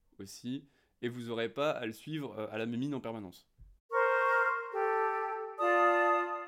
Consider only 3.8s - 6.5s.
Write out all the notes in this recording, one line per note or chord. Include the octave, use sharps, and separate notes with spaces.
A#4 C5 C#6
G4 A4
F4 D5 A5 D#6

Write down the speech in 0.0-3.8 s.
aussi, et vous n'aurez pas à le suivre euh, à la mine en permanence.